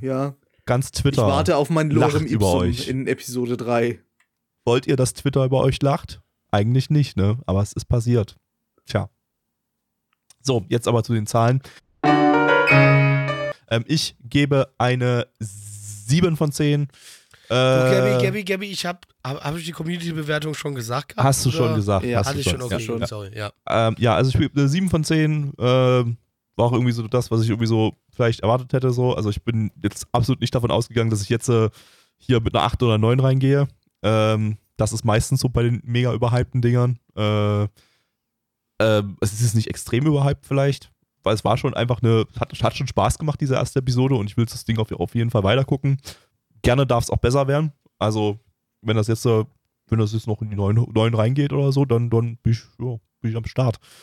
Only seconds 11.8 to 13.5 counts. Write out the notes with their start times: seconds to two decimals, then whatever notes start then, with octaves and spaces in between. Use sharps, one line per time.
12.04 D3 F#4 D5
12.33 A#4
12.48 A#4 B4 C#5
12.67 C#3 D#5 C#7 D#7
13.28 D5